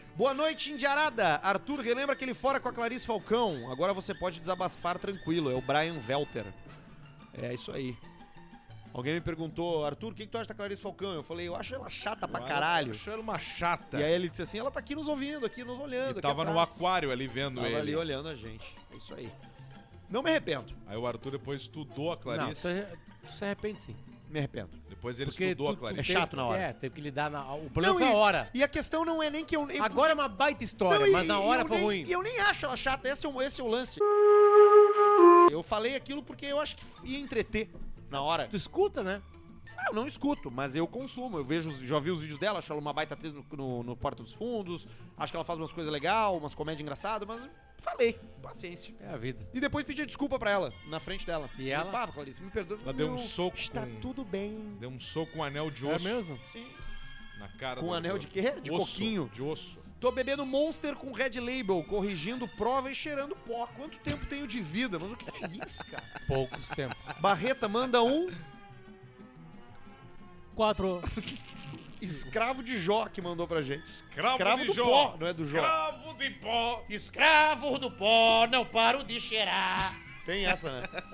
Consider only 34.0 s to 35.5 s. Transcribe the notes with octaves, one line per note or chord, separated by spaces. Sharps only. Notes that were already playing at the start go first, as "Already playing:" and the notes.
Already playing: G#4
G#4
F4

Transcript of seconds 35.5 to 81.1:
Eu falei aquilo porque eu acho que ia entreter na hora. Tu escuta, né? Eu não escuto, mas eu consumo. Eu vejo, já vi os vídeos dela, acho ela uma baita atriz no, no, no Porta dos Fundos. Acho que ela faz umas coisas legais, umas comédias engraçadas, mas falei, paciência. É a vida. E depois pedi desculpa pra ela, na frente dela. E ela? Pá, Clarice, me perdoa. Ela deu um soco Está com- tudo bem. Deu um soco com um anel de É osso mesmo? Sim. na cara Com do um anel de quê? De Osso, coquinho. De osso. Tô bebendo Monster com Red Label, corrigindo prova e cheirando pó. Quanto tempo tenho de vida? Mas o que é isso, cara? Poucos tempos. Barreta manda um Quatro. escravo de Jó que mandou pra gente. Escravo, Escravo de do Jó. pó, não é do Jó. Escravo de pó. Escravo do pó, não paro de cheirar. Tem essa, né?